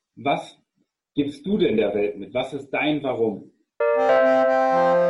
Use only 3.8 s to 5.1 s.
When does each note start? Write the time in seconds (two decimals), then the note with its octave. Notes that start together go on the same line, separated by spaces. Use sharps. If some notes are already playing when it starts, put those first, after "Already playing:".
Already playing: A#4 D5
3.97 C4
4.09 C5 E5
4.21 C4
4.46 C4
4.72 F3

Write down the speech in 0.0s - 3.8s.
was gibst du denn der Welt mit? Was ist dein Warum?